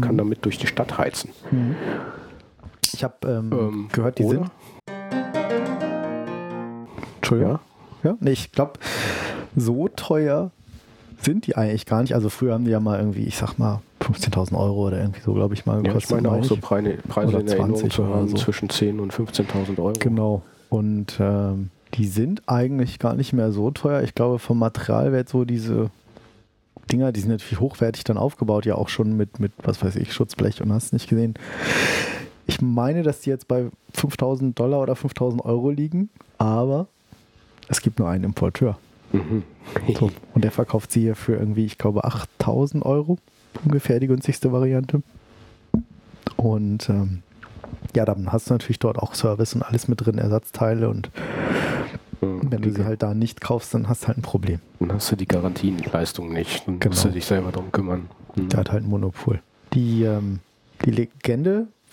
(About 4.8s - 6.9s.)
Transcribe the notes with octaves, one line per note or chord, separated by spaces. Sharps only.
G3
F2 C4
G3 D#4
A#3
F2
C4
A#2 D#4
A#2
F3
A#2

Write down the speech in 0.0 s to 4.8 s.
kann damit durch die Stadt heizen. ich habe ähm, Ähm, gehört, die oder? sind.